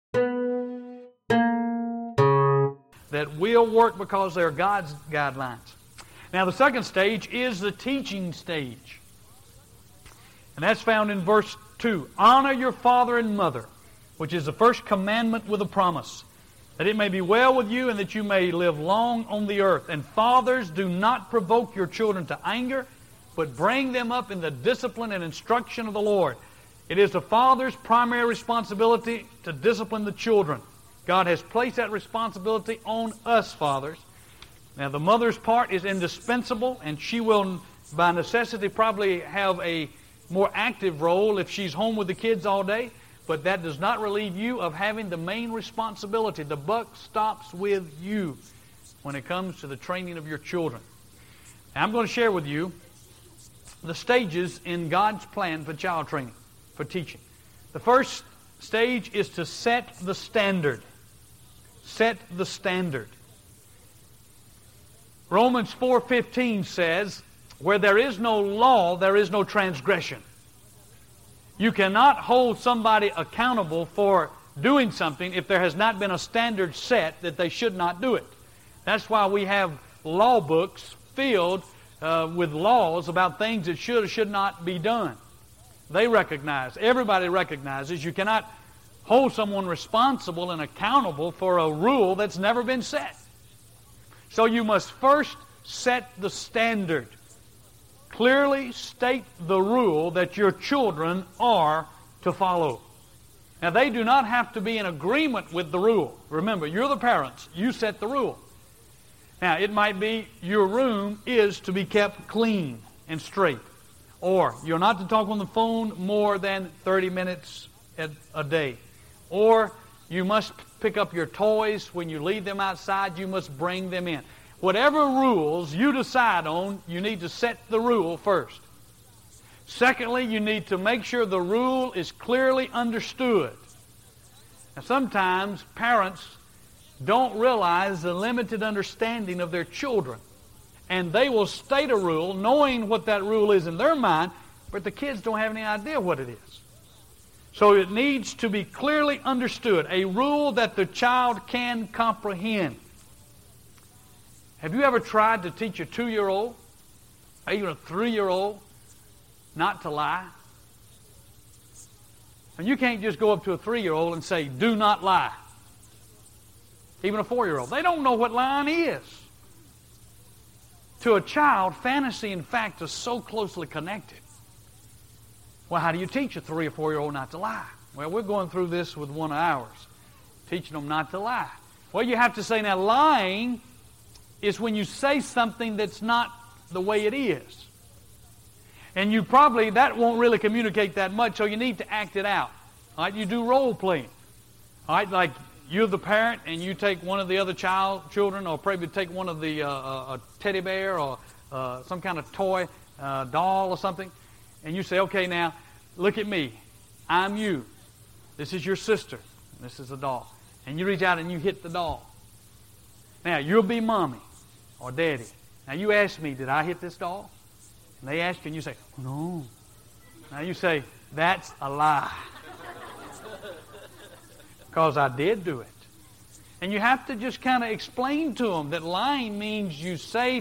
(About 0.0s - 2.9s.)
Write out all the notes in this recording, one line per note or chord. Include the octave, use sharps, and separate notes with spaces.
B3
A#3
C#3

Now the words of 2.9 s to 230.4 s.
that will work because they're God's guidelines. Now, the second stage is the teaching stage. And that's found in verse 2. Honor your father and mother, which is the first commandment with a promise, that it may be well with you and that you may live long on the earth. And fathers, do not provoke your children to anger, but bring them up in the discipline and instruction of the Lord. It is the father's primary responsibility to discipline the children. God has placed that responsibility on us, fathers. Now, the mother's part is indispensable, and she will, by necessity, probably have a more active role if she's home with the kids all day, but that does not relieve you of having the main responsibility. The buck stops with you when it comes to the training of your children. Now, I'm going to share with you the stages in God's plan for child training, for teaching. The first stage is to set the standard. Set the standard. Romans 4:15 says, where there is no law, there is no transgression. You cannot hold somebody accountable for doing something if there has not been a standard set that they should not do it. That's why we have law books filled uh, with laws about things that should or should not be done. They recognize, everybody recognizes, you cannot hold someone responsible and accountable for a rule that's never been set. So you must first set the standard clearly state the rule that your children are to follow. Now, they do not have to be in agreement with the rule. Remember, you're the parents, you set the rule. Now, it might be your room is to be kept clean and straight. Or you're not to talk on the phone more than 30 minutes a day. Or you must pick up your toys when you leave them outside, you must bring them in. Whatever rules you decide on, you need to set the rule first. Secondly, you need to make sure the rule is clearly understood. Sometimes parents don't realize the limited understanding of their children. And they will state a rule knowing what that rule is in their mind, but the kids don't have any idea what it is. So it needs to be clearly understood, a rule that the child can comprehend. Have you ever tried to teach a two year old, even a three year old, not to lie? And you can't just go up to a three year old and say, do not lie. Even a four year old. They don't know what lying is. To a child, fantasy and fact are so closely connected. Well, how do you teach a three or four year old not to lie? Well, we're going through this with one of ours, teaching them not to lie. Well, you have to say now, lying is when you say something that's not the way it is. And you probably, that won't really communicate that much, so you need to act it out. All right, you do role playing. All right, like you're the parent and you take one of the other child children, or probably take one of the uh, uh, a teddy bear or uh, some kind of toy uh, doll or something, and you say, "Okay, now look at me. I'm you. This is your sister. This is a doll." And you reach out and you hit the doll. Now you'll be mommy or daddy. Now you ask me, did I hit this doll? And they ask you, and you say, oh, No. Now you say, That's a lie. Because I did do it. And you have to just kind of explain to them that lying means you say